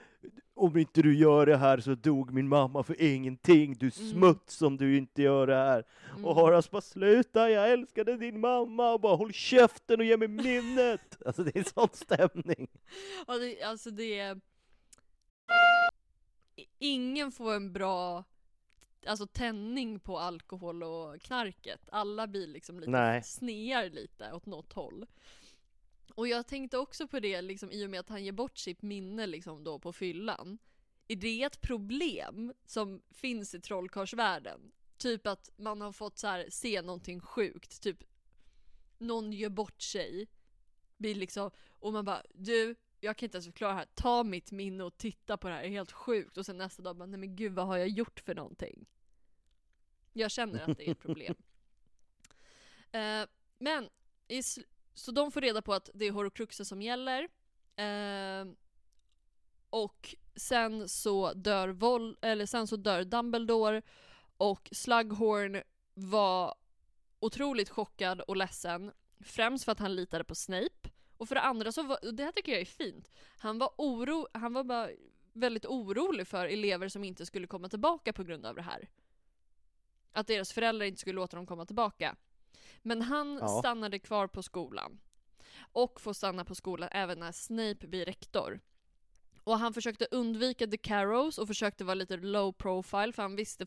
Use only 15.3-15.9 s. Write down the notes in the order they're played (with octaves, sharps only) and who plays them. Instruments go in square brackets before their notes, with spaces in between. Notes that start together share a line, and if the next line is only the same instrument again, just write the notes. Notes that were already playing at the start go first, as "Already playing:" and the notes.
[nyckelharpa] F5